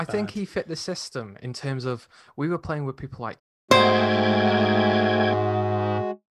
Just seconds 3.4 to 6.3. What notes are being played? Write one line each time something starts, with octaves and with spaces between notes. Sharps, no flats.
G#2 G#3 A3 F#4 C5 G5 G#6